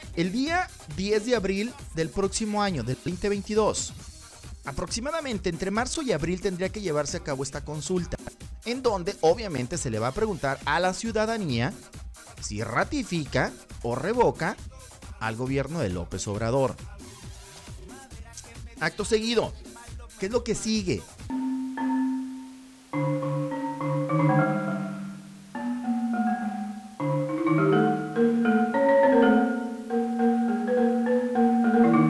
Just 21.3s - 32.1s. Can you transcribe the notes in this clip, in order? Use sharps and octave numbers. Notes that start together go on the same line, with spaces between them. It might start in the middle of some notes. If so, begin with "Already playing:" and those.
Already playing: C4
C4
D3 D4
D3 D4
C#4
D3 D4
D#3 D#4
D3 D4
G#3
G3
G3
B3
A#3
A3
G#3
G#3
D3 D4
D#4
E4
D#3 D#4
G3 G4
A3 A4
A#3 A#4
A3 A4
C#4 C#5
C#4 C#5
C4 C5
A#3 A#4
A3 A4
A#3 A#4
A#3 A#4
G#3 G#4
B4
A#3 A#4
B3 B4
A#3 A#4
A3 A4
A#3 A#4
E3 E4
D#3 D#4